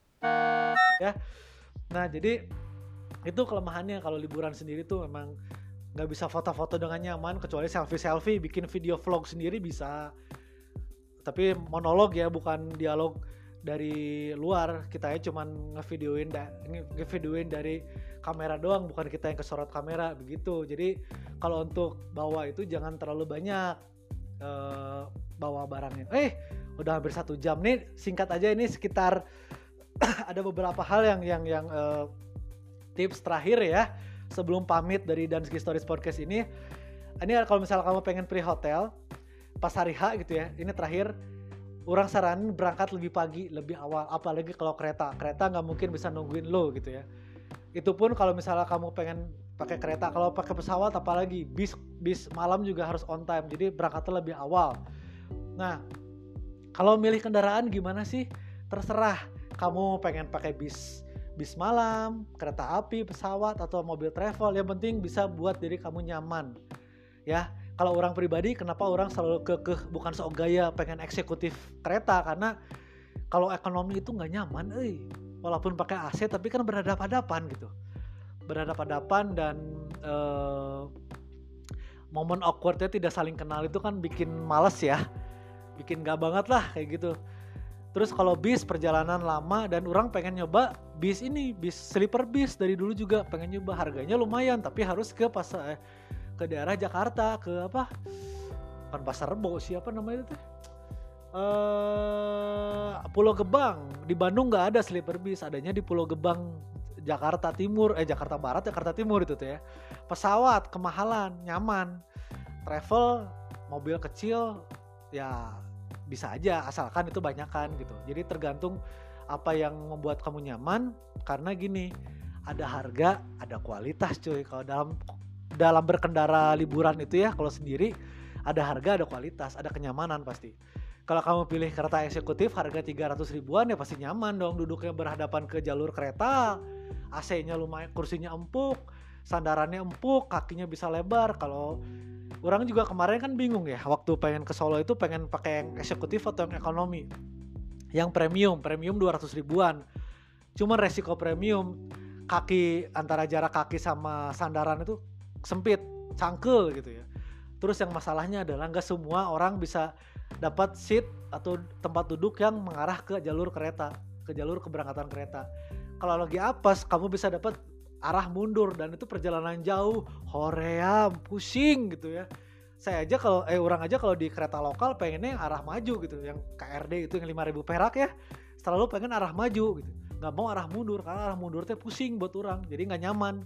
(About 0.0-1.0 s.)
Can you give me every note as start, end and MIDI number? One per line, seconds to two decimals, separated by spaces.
0.23 0.74 51
0.23 0.74 58
0.23 0.74 78
0.75 0.90 78
0.75 0.89 88
0.75 0.96 94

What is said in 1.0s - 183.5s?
ya. Nah jadi itu kelemahannya kalau liburan sendiri tuh memang nggak bisa foto-foto dengan nyaman kecuali selfie selfie bikin video vlog sendiri bisa. Tapi monolog ya bukan dialog dari luar kita ya cuman ngevideoin da, ngevideoin dari kamera doang bukan kita yang kesorot kamera begitu. Jadi kalau untuk bawa itu jangan terlalu banyak uh, bawa barangnya. Eh udah hampir satu jam nih singkat aja ini sekitar ada beberapa hal yang yang yang uh, tips terakhir ya sebelum pamit dari Danski Stories Podcast ini. Ini kalau misalnya kamu pengen pre hotel pas hari H gitu ya ini terakhir orang saranin berangkat lebih pagi lebih awal. Apalagi kalau kereta. Kereta nggak mungkin bisa nungguin lo gitu ya. Itu pun kalau misalnya kamu pengen pakai kereta kalau pakai pesawat apalagi bis bis malam juga harus on time. Jadi berangkatnya lebih awal. Nah kalau milih kendaraan gimana sih? Terserah. Kamu pengen pakai bis bis malam kereta api pesawat atau mobil travel. Yang penting bisa buat diri kamu nyaman ya kalau orang pribadi kenapa orang selalu kekeh bukan sok gaya pengen eksekutif kereta? Karena kalau ekonomi itu nggak nyaman eh walaupun pakai AC tapi kan berhadapan-hadapan gitu. Berhadapan-hadapan dan uh, momen awkwardnya tidak saling kenal itu kan bikin males ya. Bikin gak banget lah kayak gitu. Terus kalau bis perjalanan lama dan orang pengen nyoba bis ini bis sleeper bis dari dulu juga pengen nyoba. Harganya lumayan tapi harus ke pas eh, ke daerah Jakarta ke apa? Kan pasar rebo siapa namanya itu? Uh, Pulau Gebang. Di Bandung nggak ada sleeper bis adanya di Pulau Gebang Jakarta Timur. Eh Jakarta Barat Jakarta Timur itu tuh ya. Pesawat kemahalan nyaman. Travel mobil kecil ya bisa aja asalkan itu banyak kan gitu. Jadi tergantung apa yang membuat kamu nyaman. Karena gini ada harga ada kualitas cuy. Kalau dalam dalam berkendara liburan itu ya kalau sendiri ada harga ada kualitas ada kenyamanan pasti. Kalau kamu pilih kereta eksekutif harga 300 ribuan ya pasti nyaman dong duduknya berhadapan ke jalur kereta. AC-nya lumayan kursinya empuk sandarannya empuk kakinya bisa lebar. Kalau orang juga kemarin kan bingung ya waktu pengen ke Solo itu pengen pakai yang eksekutif atau yang ekonomi? Yang premium premium 200 ribuan. Cuman resiko premium kaki antara jarak kaki sama sandaran itu sempit, cangkel gitu ya. Terus yang masalahnya adalah nggak semua orang bisa dapat seat atau tempat duduk yang mengarah ke jalur kereta, ke jalur keberangkatan kereta. kalau lagi apes kamu bisa dapat arah mundur dan itu perjalanan jauh hoream pusing gitu ya saya aja kalau eh orang aja kalau di kereta lokal pengennya yang arah maju gitu yang KRD itu yang 5000 perak ya selalu pengen arah maju gitu nggak mau arah mundur karena arah mundur teh pusing buat orang jadi nggak nyaman.